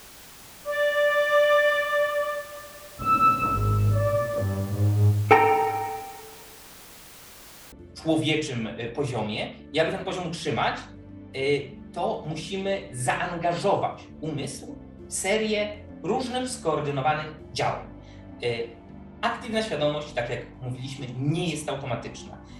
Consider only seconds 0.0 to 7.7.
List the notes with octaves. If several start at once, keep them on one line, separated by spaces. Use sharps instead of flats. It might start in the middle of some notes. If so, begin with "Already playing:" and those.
D5 D6
E6
G#1
D5
G2
G#2
A4 G5 A#5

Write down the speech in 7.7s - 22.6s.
człowieczym e, poziomie i aby ten poziom utrzymać, e, to musimy zaangażować umysł w serię różnych skoordynowanych działań. Aktywna świadomość, tak jak mówiliśmy, nie jest automatyczna